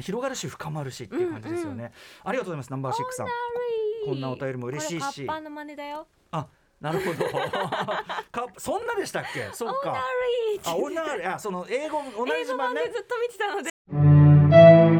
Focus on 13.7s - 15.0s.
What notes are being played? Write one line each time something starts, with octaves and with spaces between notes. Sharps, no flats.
F#2 D3
A2 E3 E5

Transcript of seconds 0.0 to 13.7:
広がるし深まるしっていう感じですよね、ありがとうございますナンバーシックスさん。こんなお便りも嬉しいし。これカッパの真似だよ。あなるほど。かそんなでしたっけ？そうか。あオーナーあその英語同じ版ねでずっと見てたので。